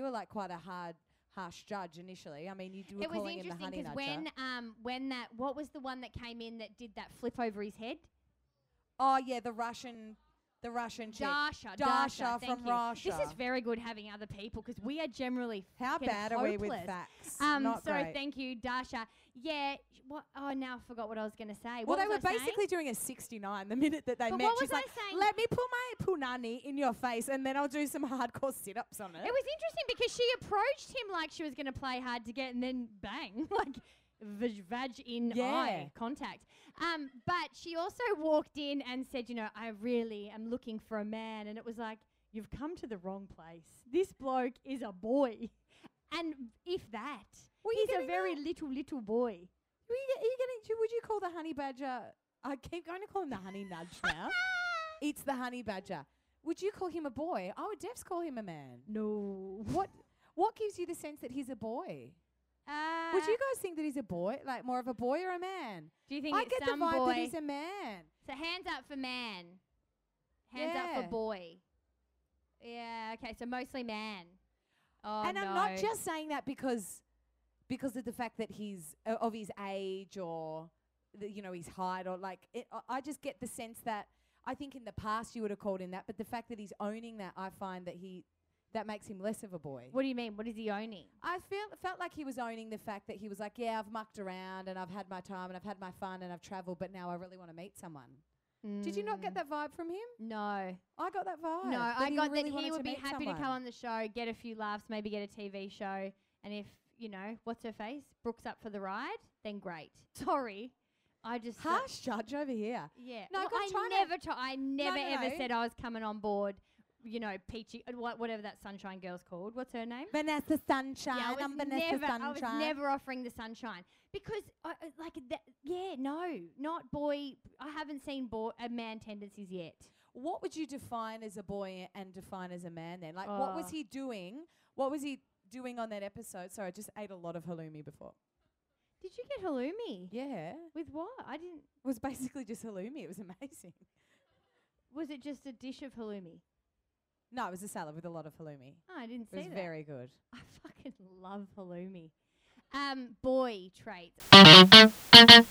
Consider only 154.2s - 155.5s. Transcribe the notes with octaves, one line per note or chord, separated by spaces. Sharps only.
G3
D#3
F#3
A3
A#3
A#3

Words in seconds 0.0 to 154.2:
you were like quite a hard, harsh judge initially. I mean, you were it was calling him the interesting honey because nudger. when um when that what was the one that came in that did that flip over his head? oh yeah, the Russian, the Russian chick, Dasha, Dasha, from you. Russia. This is very good having other people because we are generally How bad are we with facts? Um, Not so great. thank you, Dasha. Yeah, what? Oh, now I forgot what I was going to say. Well, they were I saying? basically doing a 69 the minute that they But met. what She's was I like, saying? let me put my punani in your face and then I'll do some hardcore sit ups on it. It was interesting because she approached him like she was going to play hard to get, and then bang, like vag, vag in Yeah. eye contact. Um, but she also walked in and said, "You know, I really am looking for a man," and it was like, "You've come to the wrong place. This bloke is a boy, and if that, you he's a very that? little little boy." Were you, are you getting, would you call the honey badger? I keep going to call him the honey nudge now. it's the honey badger. Would you call him a boy? I would defs call him a man. No. What What gives you the sense that he's a boy? Uh, Would you guys think that he's a boy, like more of a boy or a man? Do you think I it's get the vibe boy? that he's a man. So hands up for man. Hands up Yeah. for boy. Yeah. Okay. So mostly man. Oh and. I'm not just saying that because because of the fact that he's uh, of his age or the, you know his height or like it, I- I just get the sense that I think in the past you would have called him that, but the fact that he's owning that, I find that he that makes him less of a boy. What do you mean? What is he owning? I feel felt like he was owning the fact that he was like, yeah, I've mucked around and I've had my time and I've had my fun and I've travelled, but now I really want to meet someone. Did you not get that vibe from him? No. I got that vibe. No, I got really that he would be happy to come on the show, get a few laughs, maybe get a TV show, and if you know, what's her face? Brooks up for the ride, then great. Sorry. I just uh, Harsh judge over here. yeah. No, Well, I to- never to, I never no, ever no. said I was coming on board, you know, Peachy uh, whatever that sunshine girl's called. What's her name? Vanessa Sunshine. Yeah, I I'm Vanessa never, Sunshine. I was never offering the sunshine because, I, like, that, yeah, no, not boy. I haven't seen boy, a man tendencies yet. What would you define as a boy and define as a man then? Like, what was Oh. he doing? What was he doing on that episode? Sorry, I just ate a lot of halloumi before. Did you get halloumi? Yeah. With what? I didn't. It was basically just halloumi. It was amazing. Was it just a dish of halloumi? No, it was a salad with a lot of halloumi. Oh, I didn't It see was very good. I fucking love halloumi. Um, boy traits.